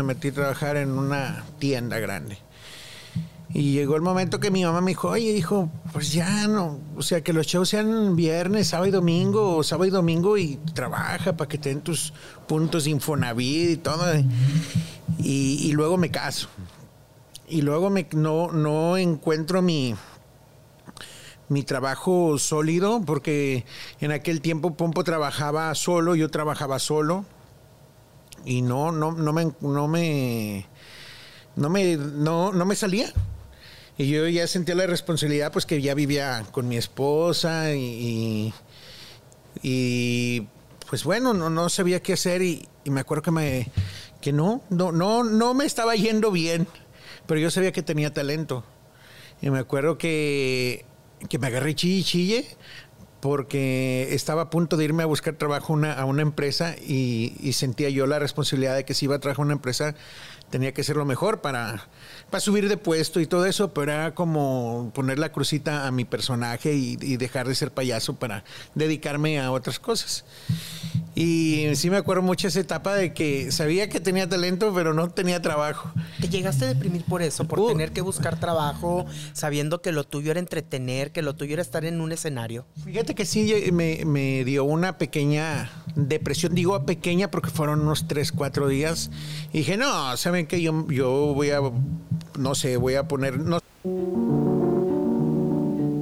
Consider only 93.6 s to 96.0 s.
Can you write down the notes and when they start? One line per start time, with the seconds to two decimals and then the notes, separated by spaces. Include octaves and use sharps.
93.84 F#3
93.99 F4
94.14 A#3
94.29 D3
94.45 F#3
94.60 F4
94.75 F#3
94.90 D4
95.04 A#3
95.19 D#3
95.35 F#3
95.50 D4
95.64 G#3
95.79 D3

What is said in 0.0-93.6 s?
metí a trabajar en una tienda grande. Y llegó el momento que mi mamá me dijo, oye, hijo, pues ya no, o sea, que los shows sean viernes, sábado y domingo, o sábado y domingo y trabaja para que te den tus puntos de Infonavit y todo. Y, y luego me caso. Y luego me, no, no encuentro mi, mi trabajo sólido, porque en aquel tiempo Pompo trabajaba solo, yo trabajaba solo, y no, no, no me, no me, no me, no, no me salía. Y yo ya sentía la responsabilidad, pues que ya vivía con mi esposa y, y, pues bueno, no, no sabía qué hacer y, me acuerdo que me, que no, no, no, no me estaba yendo bien, pero yo sabía que tenía talento. Y me acuerdo que, que me agarré chille chille porque estaba a punto de irme a buscar trabajo a una empresa y, y sentía yo la responsabilidad de que si iba a trabajar a una empresa tenía que ser lo mejor para, para subir de puesto y todo eso, pero era como poner la crucita a mi personaje y, y dejar de ser payaso para dedicarme a otras cosas. Y sí me acuerdo mucho esa etapa de que sabía que tenía talento, pero no tenía trabajo. ¿Te llegaste a deprimir por eso? Por Uh. tener que buscar trabajo, sabiendo que lo tuyo era entretener, que lo tuyo era estar en un escenario. Fíjate que sí me, me dio una pequeña depresión, digo pequeña porque fueron unos 3, 4 días. Y dije, no, saben que yo, yo voy a no sé, voy a poner, no